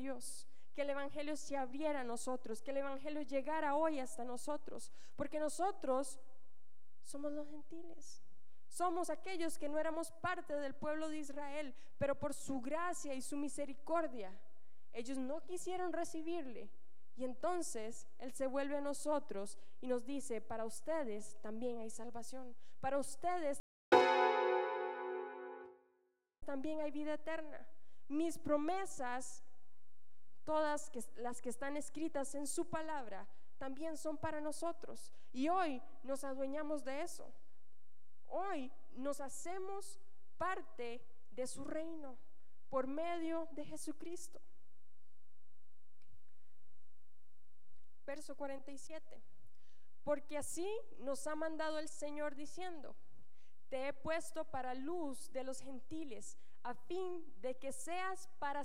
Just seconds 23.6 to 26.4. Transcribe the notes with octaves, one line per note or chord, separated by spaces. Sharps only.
C4 F#4 G#4 A4 B4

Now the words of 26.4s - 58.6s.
también hay vida eterna. Mis promesas, todas las que están escritas en su palabra, también son para nosotros. Y hoy nos adueñamos de eso. Hoy nos hacemos parte de su reino por medio de Jesucristo. Verso 47 porque así nos ha mandado el Señor diciendo, te he puesto para luz de los gentiles, a fin de que seas para